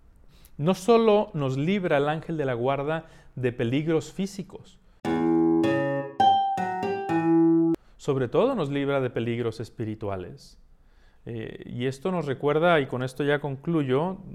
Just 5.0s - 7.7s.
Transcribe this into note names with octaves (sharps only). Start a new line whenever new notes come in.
E2
C#3
G5
F#3
G4
E3